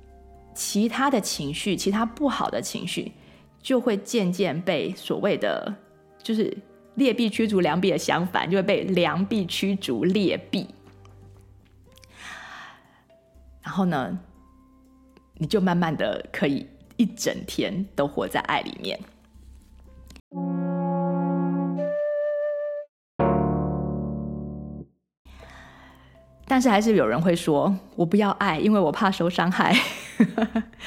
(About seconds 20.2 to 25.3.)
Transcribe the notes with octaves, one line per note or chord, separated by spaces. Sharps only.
F3 C#4
D5
D2 F#3 F4 A#4 C#5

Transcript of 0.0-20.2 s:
其他的情绪，其他不好的情绪。就会渐渐被所谓的就是劣币驱逐良币的相反，就会被良币驱逐劣币。然后呢，你就慢慢的可以一整天都活在爱里面。